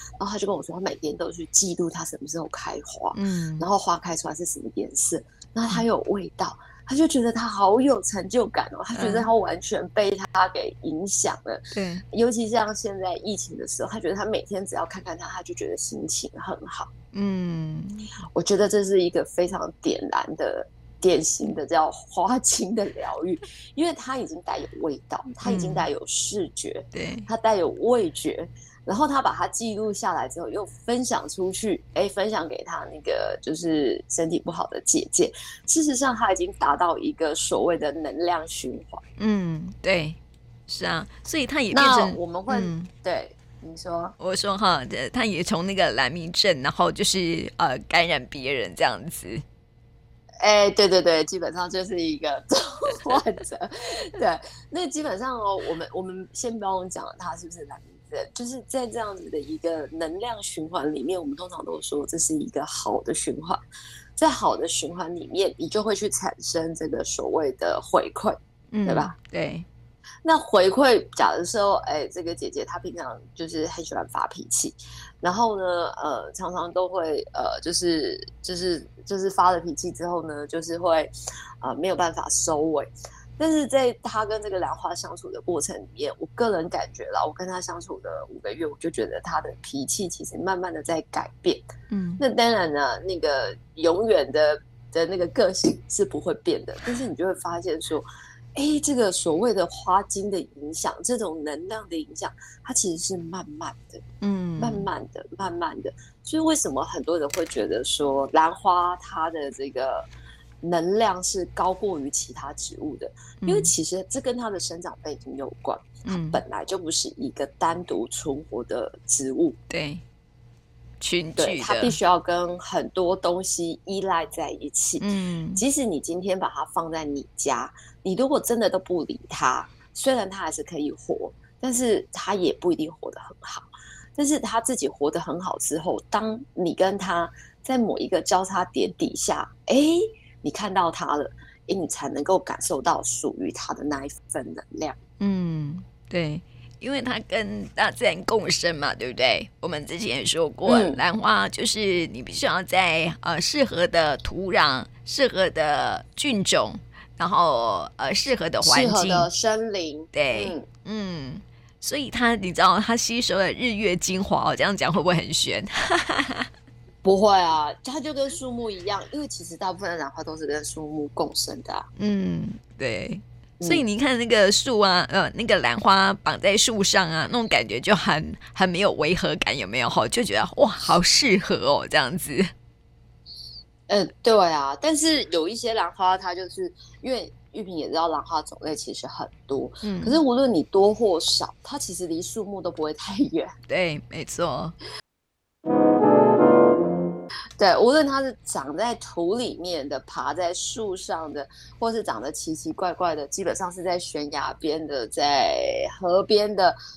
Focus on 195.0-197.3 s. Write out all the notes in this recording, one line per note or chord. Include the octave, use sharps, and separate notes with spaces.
C#2 G#2 E3 B3 D#4
B2 D3 A3 D4 G#4 A4
A2 D3 B3 D#4 F4
F2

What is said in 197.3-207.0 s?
对，无论它是长在土里面的、爬在树上的，或是长得奇奇怪怪的，基本上是在悬崖边的、在河边的，